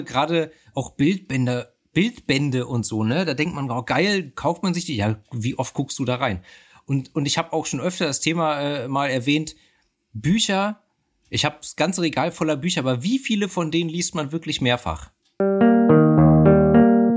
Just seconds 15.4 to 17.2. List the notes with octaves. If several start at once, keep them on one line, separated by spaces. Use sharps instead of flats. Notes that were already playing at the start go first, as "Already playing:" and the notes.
Already playing: G3
A#3
D#3
D#2
G3
A#3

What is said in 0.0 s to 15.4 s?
gerade auch Bildbänder Bildbände und so, ne? Da denkt man, oh, geil, kauft man sich die. Ja, wie oft guckst du da rein? Und, und ich habe auch schon öfter das Thema äh, mal erwähnt, Bücher, ich habe das ganze Regal voller Bücher, aber wie viele von denen liest man wirklich mehrfach?